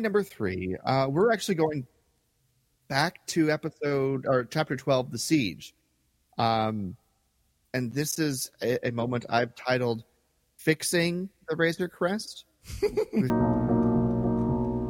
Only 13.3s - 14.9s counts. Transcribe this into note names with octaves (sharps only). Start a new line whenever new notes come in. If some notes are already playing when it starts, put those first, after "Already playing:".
Already playing: A#2 F#3 A#3 D#4
B1
A#2 F#3 A#3 D#4
B1
A#2 F#3 A#3 D#4
B1